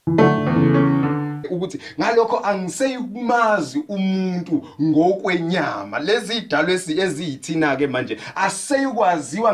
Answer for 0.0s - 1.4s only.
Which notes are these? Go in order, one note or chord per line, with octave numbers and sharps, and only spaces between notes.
E3
D3 F#3 A3
D3
E2
C#3 E3
C#4
D3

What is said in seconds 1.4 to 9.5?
ukuthi ngalokho angiseyikumazi umuntu ngokwenyama. Lezi ezidalwe eziyithina ke manje aseyukwaziwa